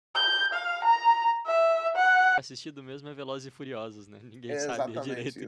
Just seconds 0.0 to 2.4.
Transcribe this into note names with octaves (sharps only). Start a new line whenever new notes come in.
G6
F5
A#5
E5
F#5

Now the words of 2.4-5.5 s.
assistido mesmo é Velozes e Furiosos, né? Ninguém É sabe exatamente direito o isso.